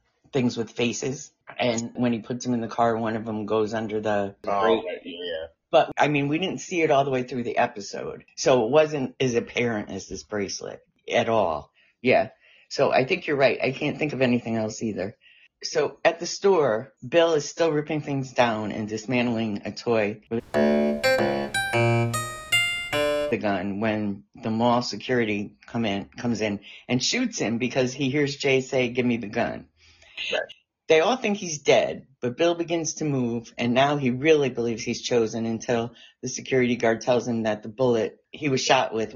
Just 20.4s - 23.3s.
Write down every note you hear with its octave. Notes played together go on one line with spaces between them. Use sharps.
D2
C4
C#2
G5
A#2
D#5
F5
D3